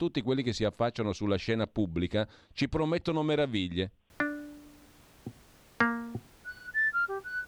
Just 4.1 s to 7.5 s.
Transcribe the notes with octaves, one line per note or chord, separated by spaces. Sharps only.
D4
A#3
F#6
A6
F6
G4
F#6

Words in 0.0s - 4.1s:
tutti quelli che si affacciano sulla scena pubblica ci promettono meraviglie,